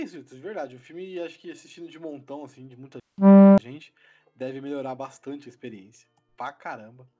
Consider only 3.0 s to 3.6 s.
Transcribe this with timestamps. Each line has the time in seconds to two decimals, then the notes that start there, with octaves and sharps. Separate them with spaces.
3.21 G3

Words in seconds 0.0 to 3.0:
isso, de verdade. O filme, acho que assistindo de montão, assim, de muita